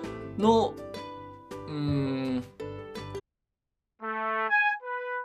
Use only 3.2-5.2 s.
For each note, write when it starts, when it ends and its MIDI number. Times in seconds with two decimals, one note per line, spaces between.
4.02 4.47 57
4.49 4.73 80
4.82 5.20 71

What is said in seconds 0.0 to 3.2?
のうーん